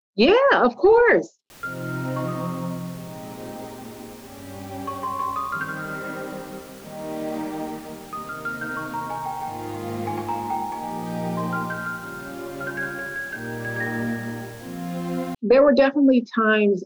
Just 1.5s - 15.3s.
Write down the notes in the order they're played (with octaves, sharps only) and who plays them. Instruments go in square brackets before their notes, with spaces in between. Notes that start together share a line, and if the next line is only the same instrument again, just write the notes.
[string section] C3 F3 C4 D#4 [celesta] F6
[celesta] C#6
D#6
[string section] A#2 G#3 C4 D#4 G4
G2 G3 C#4 G4
[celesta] C#6
C6
C#6
D#6
[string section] D#3 G3 C4 [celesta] F6
[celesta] G6
F6
[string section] D#3 G3 A#3 D#4 G4
[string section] C3 D#3 A#3 D#4 [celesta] D#6
[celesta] F6
F6
G6
C#6
A#5
G#5
G5
[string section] G#2 D#3 A#3 F4 [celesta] G5
[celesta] G#5
G#5
A#5
G5
[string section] A#2 F3 A#3 D#4 G4 [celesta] G#5
[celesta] C6
F6
G6
F6
[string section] C#3 G3 C#4 F4
[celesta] F6
G6
G#6
G6
G#6
G#6
[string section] A#2 G3 A#3 D#4 G4 [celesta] G6
[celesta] G#6
G#6
A#6
[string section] F3 C4 F4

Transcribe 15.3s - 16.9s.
there were definitely times.